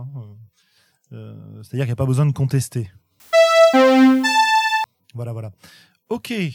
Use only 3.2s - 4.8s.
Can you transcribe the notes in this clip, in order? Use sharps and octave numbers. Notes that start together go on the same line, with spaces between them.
E5
C4
A5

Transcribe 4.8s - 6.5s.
Voilà, voilà. Ok.